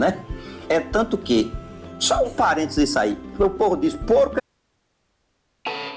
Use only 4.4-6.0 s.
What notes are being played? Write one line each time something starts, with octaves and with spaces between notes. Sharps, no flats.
A3 B3 C#4 A5 B5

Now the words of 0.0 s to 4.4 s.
né? É tanto que, só um parênteses isso aí, o povo diz, porco